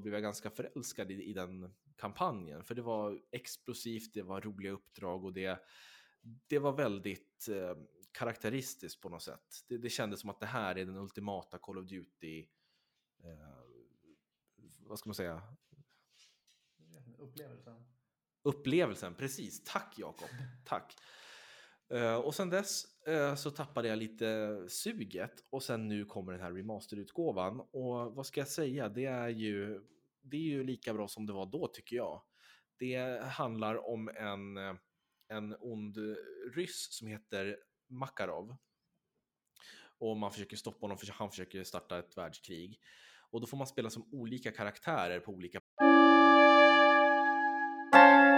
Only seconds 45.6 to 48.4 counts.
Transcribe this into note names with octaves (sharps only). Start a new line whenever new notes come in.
C#4 E4 C#5 D5 G#5
C#4 C5 F5 A5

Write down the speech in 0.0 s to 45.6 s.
blev jag ganska förälskad i, i den kampanjen. För det var explosivt, det var roliga uppdrag och det, det var väldigt eh, karaktäristiskt på något sätt. Det, det kändes som att det här är den ultimata Call of Duty, eh, vad ska man säga, Upplevelsen. upplevelsen. Precis, tack Jakob. Tack. Eh, och sen dess eh, så tappade jag lite suget och sen nu kommer den här remasterutgåvan. Och vad ska jag säga, det är ju, det är ju lika bra som det var då tycker jag. Det handlar om en, eh, en ond ryss som heter Makarov. Och man försöker stoppa honom, för han försöker starta ett världskrig. Och då får man spela som olika karaktärer på olika